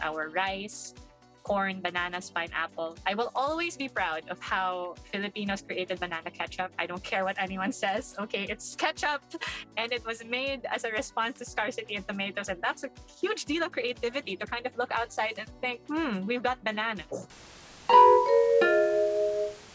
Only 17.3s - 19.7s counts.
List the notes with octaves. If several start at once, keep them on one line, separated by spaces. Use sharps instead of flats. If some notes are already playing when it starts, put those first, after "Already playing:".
F#4 G#4 B4 A#5 B5
A#4 C#5
F4 G#4 D#5